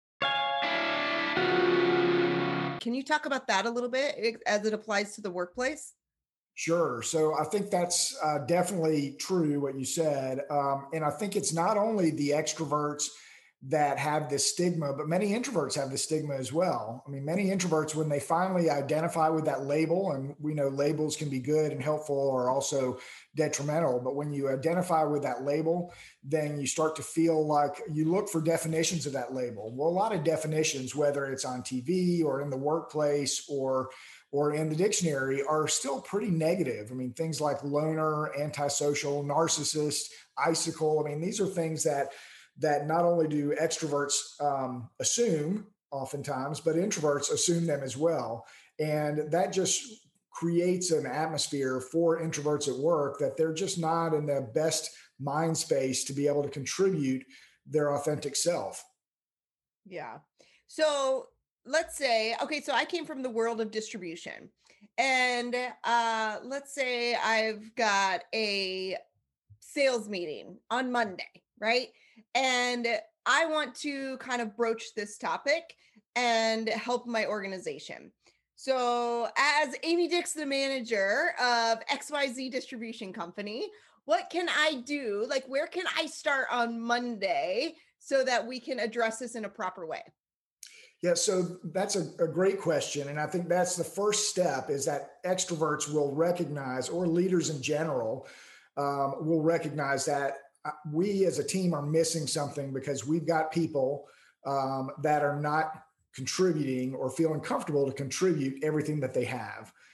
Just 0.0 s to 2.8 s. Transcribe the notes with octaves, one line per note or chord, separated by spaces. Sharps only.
C#5 F5 G#5
D4 E4
C#3 F3 B3 F4 F#4